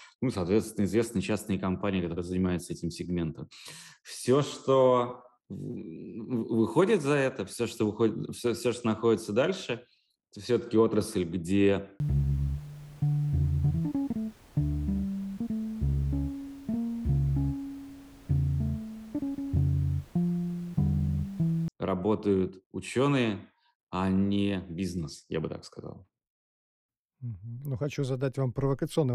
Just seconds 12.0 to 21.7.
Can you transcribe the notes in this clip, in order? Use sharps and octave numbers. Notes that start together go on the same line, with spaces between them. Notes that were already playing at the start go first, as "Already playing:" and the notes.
Already playing: D3
C#2 C#3
D3
E2 C#3
D3
E3
D4
C#4
A#3
A3
D2 D3
G3
A#3
A3
C#2 C#3
C#4
A3
A#3
C#2 C#3
C#4
E2 C#3
A3
D4
C#4
C#4
F2 C#3
F3
E2 D3 G3
E3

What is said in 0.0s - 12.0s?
ну, соответственно, известны частные компании, которые занимаются этим сегментом. Все, что выходит за это, все, что, выходит, все, все, что находится дальше, это все-таки отрасль, где